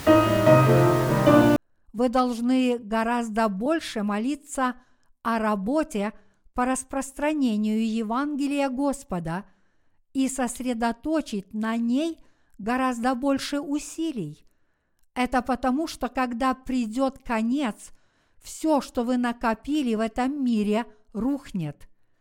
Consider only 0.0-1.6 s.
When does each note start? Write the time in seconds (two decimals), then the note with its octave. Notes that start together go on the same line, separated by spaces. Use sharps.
0.07 A2 D#4 D#5
0.26 G3
0.46 C3 D#4 D#5
0.66 F3 A3
0.86 C3
1.07 D#3 G3
1.26 A#2 D4 D5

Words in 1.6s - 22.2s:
Вы должны гораздо больше молиться о работе по распространению Евангелия Господа и сосредоточить на ней гораздо больше усилий, это потому, что когда придет конец, все, что вы накопили в этом мире, рухнет.